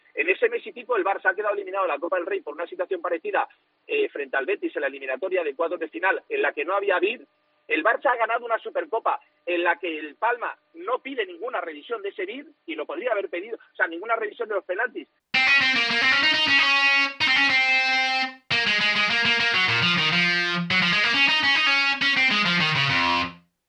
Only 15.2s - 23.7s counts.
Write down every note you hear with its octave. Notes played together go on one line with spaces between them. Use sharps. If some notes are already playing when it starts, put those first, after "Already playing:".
C4
C#4
C4
A#3
A#3
C4
C#4
D#4
D#4
C#4
D#4
C#4
D#4
C4
C#4
C4
A#3
G#3
G#3
G#3
A#3
A#3
A#3
F#3
A#2
F3
D#3
F3
F#3
F3
G#3
A#3
C#4
D#4
C#4
D#4
C#4
C#4
C4
G#3
F3
D#3
C#3
F2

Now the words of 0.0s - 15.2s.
En ese mes y pico el Barça ha quedado eliminado de la Copa del Rey por una situación parecida eh, frente al Betis en la eliminatoria de cuartos de final en la que no había vid. El Barça ha ganado una Supercopa en la que el Palma no pide ninguna revisión de ese vid y lo podría haber pedido, o sea, ninguna revisión de los penaltis